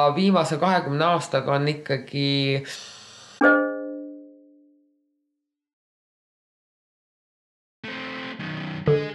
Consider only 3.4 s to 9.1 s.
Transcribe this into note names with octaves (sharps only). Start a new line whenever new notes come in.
D4 G#4 C5 D#5
A3 C4
F#2 D#3
D3 G#4 D#5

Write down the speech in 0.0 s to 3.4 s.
viimase kahekümne aastaga on ikkagi äh, Äh,